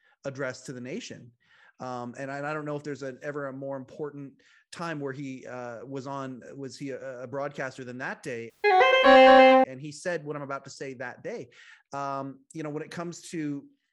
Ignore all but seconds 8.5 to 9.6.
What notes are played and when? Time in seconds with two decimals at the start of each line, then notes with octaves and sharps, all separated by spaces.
8.64 G#4
8.71 F#4
8.81 C5
8.93 C5
9.04 C4 C#5
9.16 C5
9.27 C#5
9.39 C5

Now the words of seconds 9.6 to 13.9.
And he said what i'm about to say that day. Um, you know when it comes to